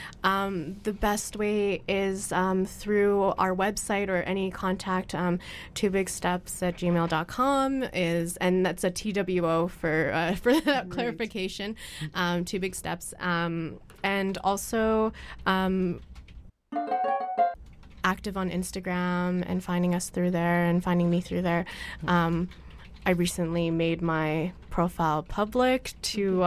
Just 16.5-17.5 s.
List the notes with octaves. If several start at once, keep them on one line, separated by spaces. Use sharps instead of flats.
D4 F5
C5 F#5
C#5 G5
F#5
C5 F5